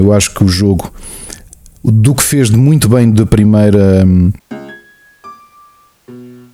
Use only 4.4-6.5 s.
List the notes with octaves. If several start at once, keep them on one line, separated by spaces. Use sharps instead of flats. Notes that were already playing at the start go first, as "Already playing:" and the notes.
C#2
G#6
D6
B2